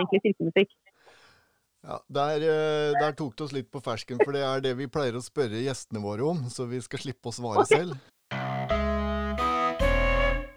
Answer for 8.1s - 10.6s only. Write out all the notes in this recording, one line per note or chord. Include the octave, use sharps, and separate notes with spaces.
C2
C#2 G#3 E5
B3 E4 D#6
E1 C4 D4 C5 C#5